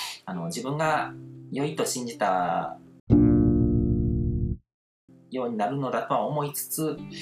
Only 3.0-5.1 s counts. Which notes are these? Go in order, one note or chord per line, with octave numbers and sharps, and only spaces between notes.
D1 B1 A#2 D4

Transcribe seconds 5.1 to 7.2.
ようになるのだとは思いつつ、